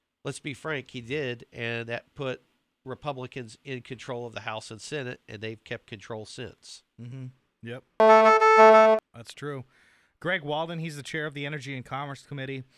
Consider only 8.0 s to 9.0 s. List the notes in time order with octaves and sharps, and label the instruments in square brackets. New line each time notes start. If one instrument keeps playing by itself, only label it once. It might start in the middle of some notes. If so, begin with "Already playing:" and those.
Already playing: [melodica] A3
A4
A4
A4
A3
A4